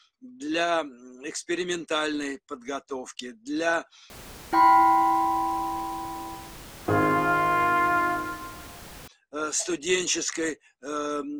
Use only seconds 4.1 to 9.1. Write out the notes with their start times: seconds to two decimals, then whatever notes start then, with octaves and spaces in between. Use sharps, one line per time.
4.53 E4 G5 B5 C6
6.88 G#1 C4 F4 G#4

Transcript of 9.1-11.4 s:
э, студенческой, э,